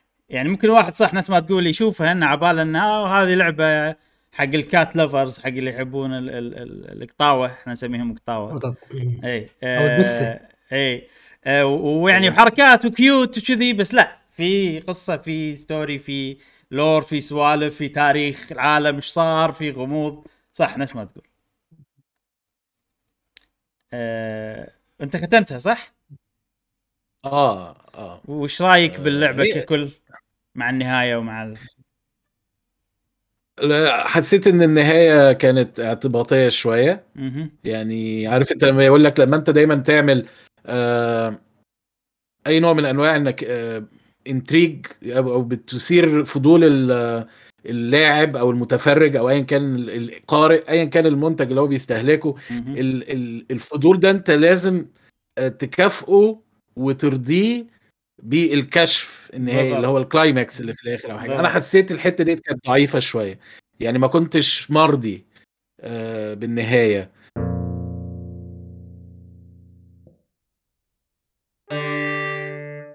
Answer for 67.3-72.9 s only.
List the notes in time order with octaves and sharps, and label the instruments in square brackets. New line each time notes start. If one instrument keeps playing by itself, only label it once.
[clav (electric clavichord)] F2 A#2
[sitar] D3 [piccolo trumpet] G4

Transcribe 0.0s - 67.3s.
يعني ممكن واحد صح ناس ما تقول يشوفها انه عبالة انه آه هذه لعبة حق ال cat lovers حق اللي يحبون ال- ال- ال- القطاوة إحنا نسميهم قطاوة وطب. اي أو البسة. آه، اي آه، ويعني حركات و cute وكذي بس لا في قصة في story في lore في سوالف في تاريخ العالم إيش صار في غموض صح نفس ما تقول آه، أنت ختمتها صح؟ آه آه وش رأيك آه، باللعبة ككل مع النهاية ومع ال... حسيت إن النهاية كانت اعتباطية شوية. يعني عارف أنت لما يقول لك لما أنت دايما تعمل آه أي نوع من أنواع إنك آه انتريج أو أو بتثير فضول ال- اللاعب أو المتفرج أو ايا كان ال- القارئ ايا كان المنتج اللي هو بيستهلكه. الفضول ده أنت لازم آه، تكافئه وترضيه بالكشف النهائي. اللي هو ال climax اللي في الآخر أو حاجة. أنا. حسيت الحتة دي كانت ضعيفة شوية. يعني ما كنتش مرضي آه بالنهاية.